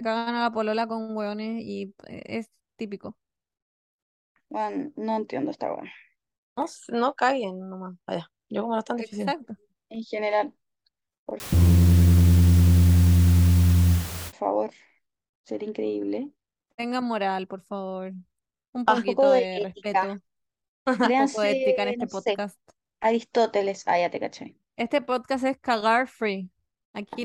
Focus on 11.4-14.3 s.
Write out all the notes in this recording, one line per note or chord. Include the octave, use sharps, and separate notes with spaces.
F2 E3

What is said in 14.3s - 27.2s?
favor, sería increíble. Tengan moral, por favor. Un. Un poquito poco de respeto, un poco de ética en este no sé, podcast. Aristóteles. Ah, ya te caché. Este podcast es cagar free. Aquí